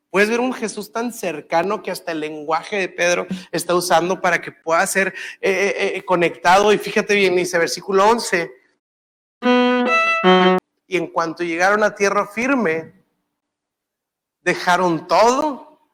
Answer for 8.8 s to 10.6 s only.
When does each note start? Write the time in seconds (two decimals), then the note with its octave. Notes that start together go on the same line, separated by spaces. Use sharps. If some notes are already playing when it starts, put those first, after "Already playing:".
9.43 B3
9.88 E5
10.24 F#3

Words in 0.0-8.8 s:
Puedes ver un Jesús tan cercano que hasta el lenguaje de Pedro está usando para que pueda ser eh, eh, eh, conectado. Y fíjate bien, dice versículo 11,